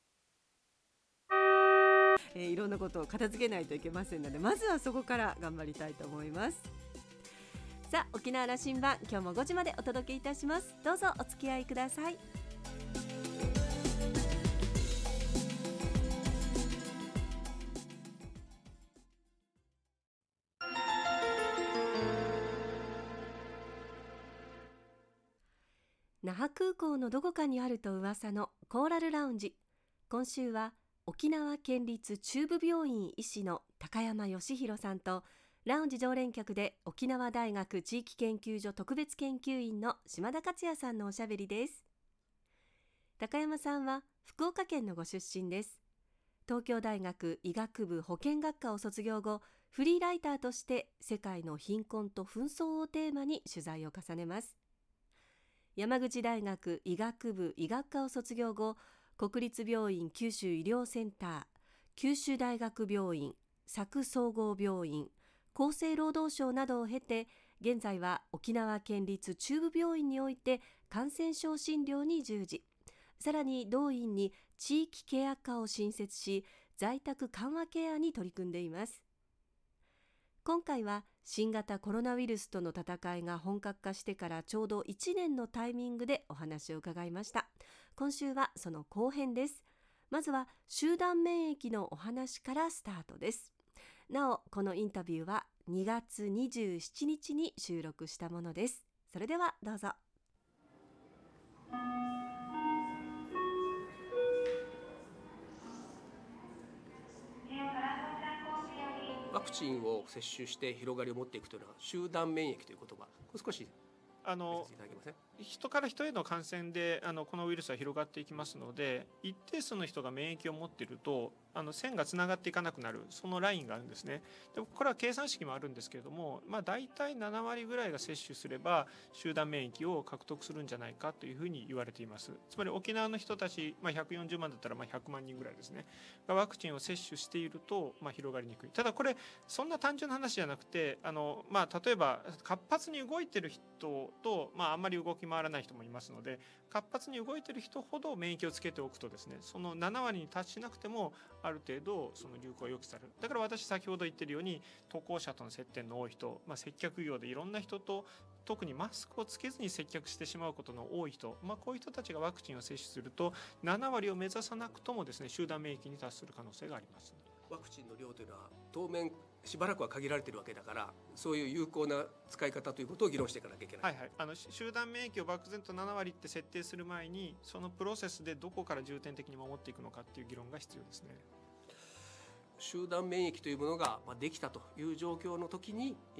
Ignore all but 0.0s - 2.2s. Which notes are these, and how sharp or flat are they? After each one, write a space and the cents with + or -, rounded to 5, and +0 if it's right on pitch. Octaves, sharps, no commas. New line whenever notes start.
G4 -35 D#5 +0